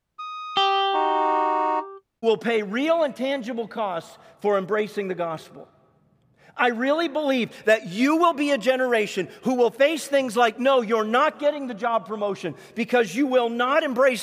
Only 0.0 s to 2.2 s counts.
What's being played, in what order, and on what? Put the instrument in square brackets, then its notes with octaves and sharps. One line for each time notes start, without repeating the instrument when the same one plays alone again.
[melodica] D#6
[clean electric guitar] G4
[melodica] D#4 F#4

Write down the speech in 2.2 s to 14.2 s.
will pay real and tangible costs for embracing the gospel. I really believe that you will be a generation who will face things like, no, you're not getting the job promotion because you will not embrace